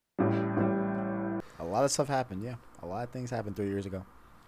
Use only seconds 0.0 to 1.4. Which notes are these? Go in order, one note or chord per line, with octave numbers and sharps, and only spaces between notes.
A1 A2 G3
A1 A2 G3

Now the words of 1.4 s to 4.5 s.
A lot of stuff happened, yeah. A lot of things happened three years ago.